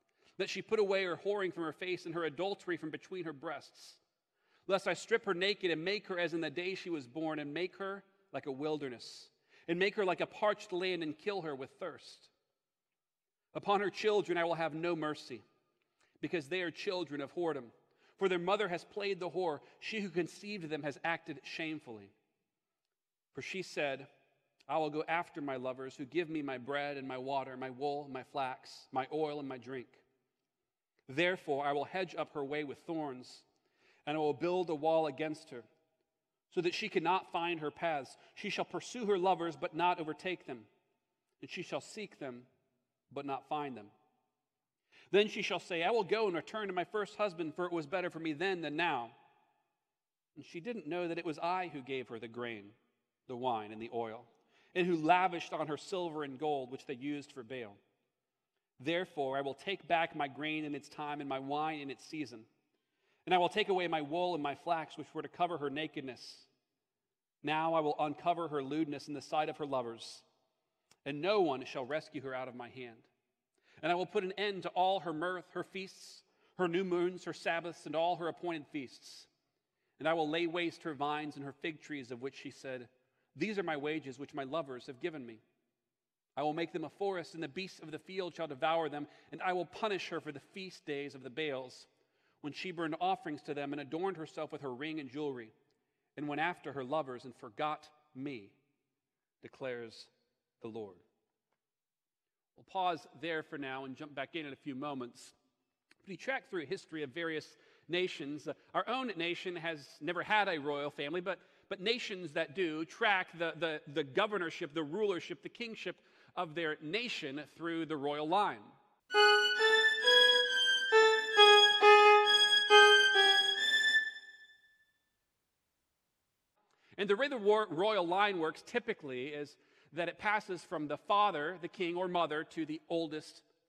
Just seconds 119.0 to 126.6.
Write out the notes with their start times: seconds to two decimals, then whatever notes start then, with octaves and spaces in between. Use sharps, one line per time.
119.15 G#4 F#6
119.59 A4 A6
120.04 B4 G#6
120.48 G6
120.92 A4 A6
121.37 G#4 G#6
121.81 G#4 A6
122.26 G#6
122.70 G#4 G6
123.15 G4 G#6
123.59 A6